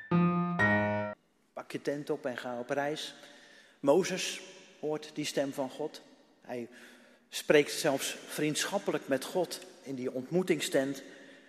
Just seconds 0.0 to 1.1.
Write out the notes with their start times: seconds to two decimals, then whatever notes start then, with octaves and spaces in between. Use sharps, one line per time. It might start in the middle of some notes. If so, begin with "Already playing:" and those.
Already playing: A6
0.11 F3
0.59 G#2 A#6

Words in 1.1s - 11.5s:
Pak je tent op en ga op reis. Mozes hoort die stem van God. Hij spreekt zelfs vriendschappelijk met God in die ontmoetingstent.